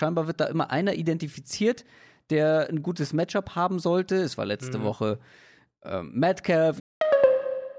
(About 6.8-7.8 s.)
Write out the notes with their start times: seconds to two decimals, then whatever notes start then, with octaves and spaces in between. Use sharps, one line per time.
7.01 D#5
7.12 C#5
7.24 C5